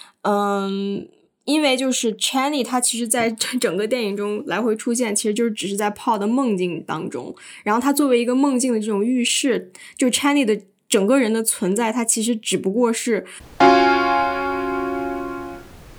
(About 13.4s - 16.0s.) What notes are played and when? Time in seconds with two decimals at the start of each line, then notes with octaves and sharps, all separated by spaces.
13.60 C#4 F4 F#4 F5 G#5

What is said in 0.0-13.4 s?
嗯，因为就是 Channy 他其实在 整个电影中来回出现，其实就是只是在泡的梦境当中，然后他作为一个梦境的这种预示，就 Channy 的 整个人的存在，他其实只不过是